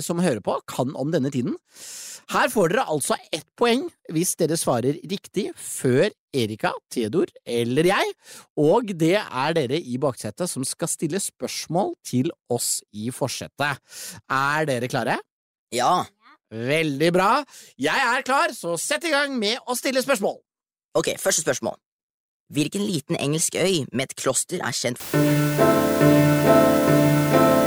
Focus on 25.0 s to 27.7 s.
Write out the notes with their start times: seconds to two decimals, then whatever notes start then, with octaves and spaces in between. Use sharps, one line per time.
25.14 D3
25.58 A3 C4 E4
26.01 D3
26.44 A3 C4 E4
26.88 D3
27.31 A3 C4 E4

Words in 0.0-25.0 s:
som hører på, kan om denne tiden. Her får dere altså ett poeng hvis dere svarer riktig før Erika, Theodor eller jeg, og det er dere i baksetet som skal stille spørsmål til oss i forsetet. Er dere klare? Ja, Veldig bra. Jeg er klar, så sett i gang med å stille spørsmål. ok, første spørsmål. Hvilken liten engelsk øy med et kloster er kjent